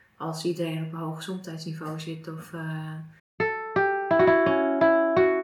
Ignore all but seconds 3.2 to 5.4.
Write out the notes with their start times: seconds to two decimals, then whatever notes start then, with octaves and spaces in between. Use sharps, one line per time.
3.40 A4
3.76 G4
4.11 E4
4.19 F#4
4.27 E4
4.46 C#4
4.81 E4
5.16 F#4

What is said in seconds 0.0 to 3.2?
als iedereen op een hoog gezondheidsniveau zit, of, eh,